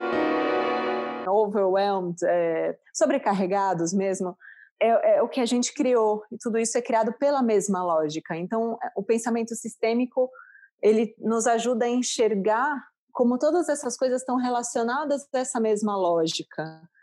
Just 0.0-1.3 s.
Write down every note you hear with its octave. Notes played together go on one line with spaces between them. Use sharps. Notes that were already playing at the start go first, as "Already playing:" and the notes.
Already playing: A#3 C#4 F4 F#4 B4 D5
D#4